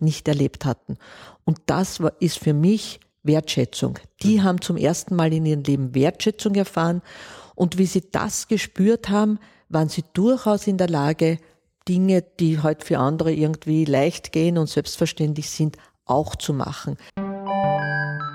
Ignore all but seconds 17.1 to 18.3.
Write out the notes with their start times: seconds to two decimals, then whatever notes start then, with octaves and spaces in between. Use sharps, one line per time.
17.17 G3
17.47 D5 G5 B5
17.64 D3
17.79 G6 G#6
18.20 E6